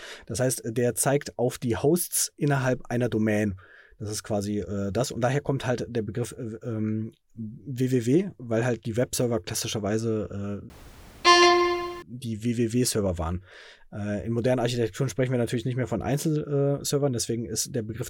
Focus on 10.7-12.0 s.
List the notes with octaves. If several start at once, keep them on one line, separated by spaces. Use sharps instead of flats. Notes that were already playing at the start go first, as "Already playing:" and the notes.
F4